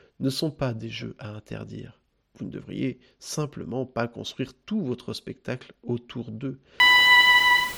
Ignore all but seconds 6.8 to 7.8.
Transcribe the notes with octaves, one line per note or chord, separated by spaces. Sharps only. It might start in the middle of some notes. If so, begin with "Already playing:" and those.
Already playing: B5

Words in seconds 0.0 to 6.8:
ne sont pas des jeux à interdire. Vous ne devriez simplement pas construire tout votre spectacle autour d'eux